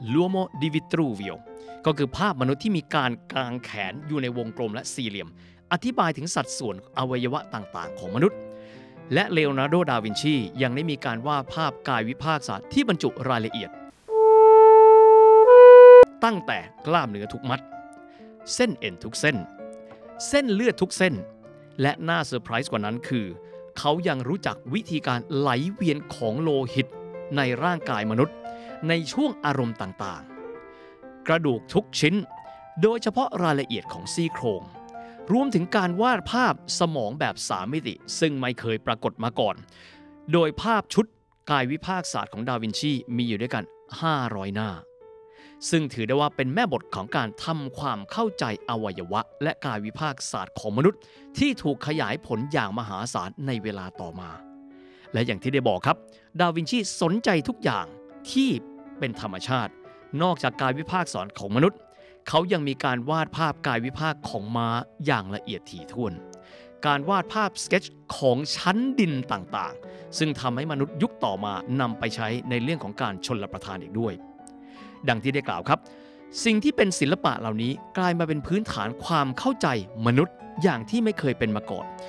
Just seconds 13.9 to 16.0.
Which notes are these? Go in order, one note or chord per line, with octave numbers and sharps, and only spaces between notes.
A4
B4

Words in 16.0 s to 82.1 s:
ตั้งแต่กล้ามเนื้อทุกมัดเส้นเอ็นทุกเส้นเส้นเลือดทุกเส้นและน่าเซอร์ไพรส์กว่านั้นคือเขายังรู้จักวิธีการไหลเวียนของโลหิตในร่างกายมนุษย์ในช่วงอารมณ์ต่างๆ กระดูกทุกชิ้นโดยเฉพาะรายละเอียดของซี่โครงรวมถึงการวาดภาพสมองแบบสามมิติ ซึ่งไม่เคยปรากฏมาก่อนโดยภาพชุดกายวิภาคศาสตร์ของดาวินชีมีอยู่ด้วยกัน 500 หน้า ซึ่งถือได้ว่าเป็นแม่บทของการทำความเข้าใจอวัยวะ และกายวิภาคศาสตร์ของมนุษย์ที่ถูกขยายผลอย่างมหาศาลในเวลาต่อมาและอย่างที่ได้บอกครับดาวินชีสนใจทุกอย่างที่เป็นธรรมชาตินอกจากกายวิภาคศาสตร์ของมนุษย์เขายังมีการวาดภาพกายวิภาคของม้าอย่างละเอียดถี่ถ้วนการวาดภาพสเก็ตชของชั้นดินต่างๆ ซึ่งทำให้มนุษย์ยุคต่อมานำไปใช้ในเรื่องของการชนละประทานอีกด้วยดังที่ได้กล่าวครับสิ่งที่เป็นศิลปะเหล่านี้กลายมาเป็นพื้นฐานความเข้าใจมนุษย์อย่างที่ไม่เคยเป็นมาก่อน